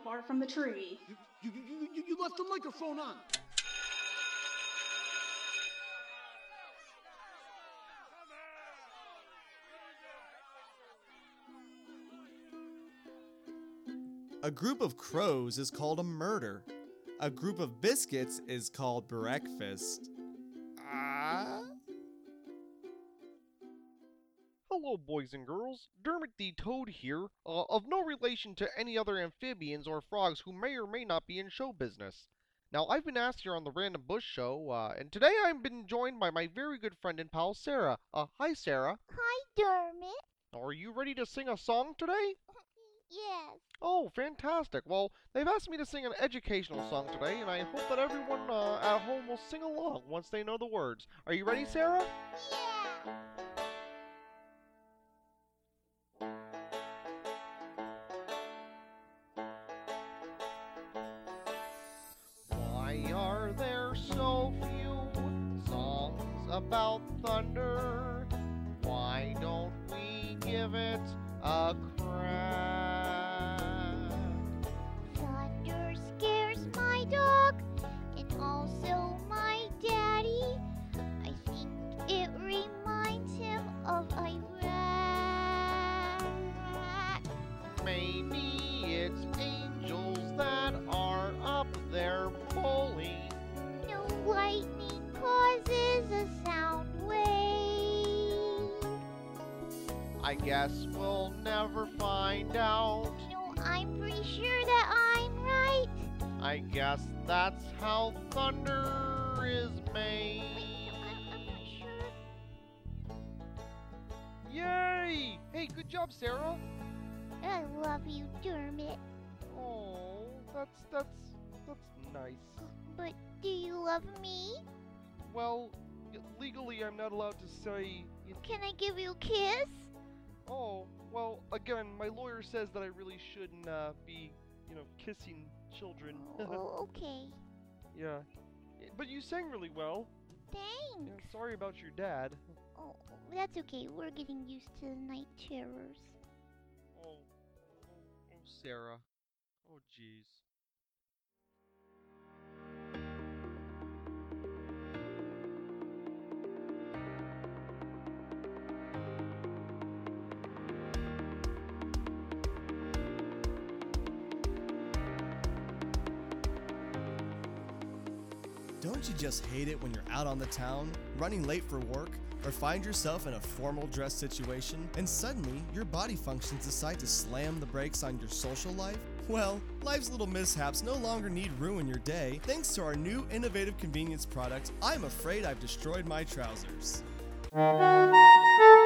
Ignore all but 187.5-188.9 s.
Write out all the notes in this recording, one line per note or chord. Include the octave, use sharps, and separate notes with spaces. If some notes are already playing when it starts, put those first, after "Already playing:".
D#3
F#4
A#5
A#5
A4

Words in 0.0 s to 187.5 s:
far from the tree. You, you, you, you left the microphone on. A group of crows is called a murder. A group of biscuits is called breakfast. Hello, boys and girls. Dermot the Toad here, uh, of no relation to any other amphibians or frogs who may or may not be in show business. Now, I've been asked here on the Random Bush Show, uh, and today I've been joined by my very good friend and pal, Sarah. Uh, hi, Sarah. Hi, Dermot. Are you ready to sing a song today? Yes. Oh, fantastic. Well, they've asked me to sing an educational song today, and I hope that everyone uh, at home will sing along once they know the words. Are you ready, Sarah? Yeah. Why are there so few songs about thunder? Why don't we give it a crack? I guess we'll never find out. No, I'm pretty sure that I'm right. I guess that's how thunder is made. Yay! Hey, good job, Sarah. I love you, Dermot. Oh, that's that's that's nice. But do you love me? Well, legally, I'm not allowed to say. Can I give you a kiss? Oh, well, again, my lawyer says that I really shouldn't uh, be, you know, kissing children. Oh, okay. yeah, but you sang really well. Thanks. Yeah, sorry about your dad. Oh, that's okay. We're getting used to the night terrors. Oh, Oh, oh, Sarah. Oh, jeez. Don't you just hate it when you're out on the town, running late for work, or find yourself in a formal dress situation, and suddenly your body functions decide to slam the brakes on your social life? Well, life's little mishaps no longer need ruin your day thanks to our new innovative convenience product, I'm Afraid I've Destroyed My Trousers.